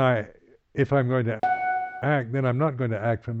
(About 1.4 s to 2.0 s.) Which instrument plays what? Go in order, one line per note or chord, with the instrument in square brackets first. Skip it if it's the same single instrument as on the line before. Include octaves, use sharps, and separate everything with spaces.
[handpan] F#5